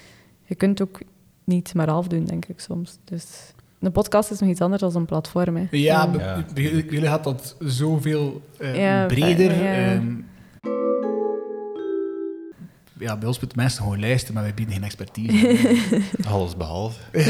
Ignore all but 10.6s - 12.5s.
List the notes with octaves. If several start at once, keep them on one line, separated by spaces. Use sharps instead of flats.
A3 C4 E4 B4 C#5 D6
G#4 A4 G#5
E4 G4